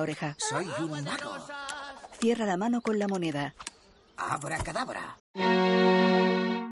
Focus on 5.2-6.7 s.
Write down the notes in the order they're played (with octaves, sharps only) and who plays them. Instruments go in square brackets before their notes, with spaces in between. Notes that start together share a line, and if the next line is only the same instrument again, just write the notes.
[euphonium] F#3 [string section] A#3 F#4 A#4